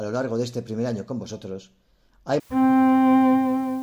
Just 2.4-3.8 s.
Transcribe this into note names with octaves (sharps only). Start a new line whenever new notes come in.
C4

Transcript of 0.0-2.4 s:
lo largo de este primer año con vosotros, hay